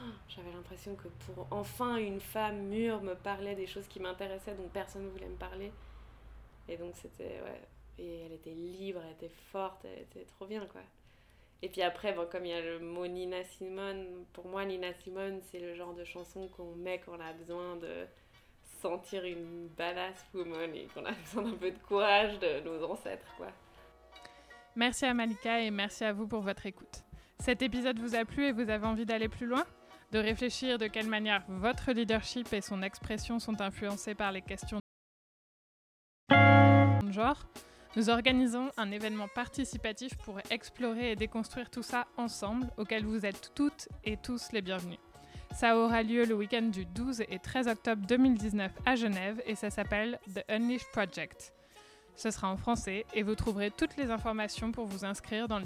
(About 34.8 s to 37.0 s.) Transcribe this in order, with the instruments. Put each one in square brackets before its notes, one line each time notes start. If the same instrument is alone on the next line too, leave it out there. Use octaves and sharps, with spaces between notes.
[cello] G#2 [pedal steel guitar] C#4 F5